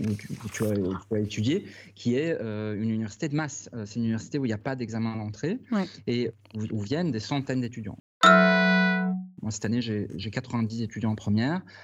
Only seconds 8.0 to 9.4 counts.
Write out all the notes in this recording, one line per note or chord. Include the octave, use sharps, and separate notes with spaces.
F#3 A3 E4 B4 C5 E6 F6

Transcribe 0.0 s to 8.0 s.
tu, as, étudié, qui est une université de masse. C'est une université où il n'y a pas d'examen d'entrée et où, viennent des centaines d'étudiants.